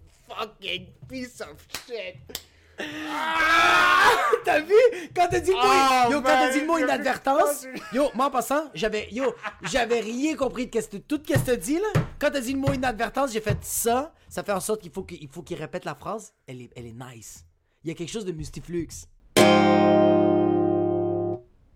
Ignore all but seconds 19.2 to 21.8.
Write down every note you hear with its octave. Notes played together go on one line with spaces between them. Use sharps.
G#2 F3 D#4 G4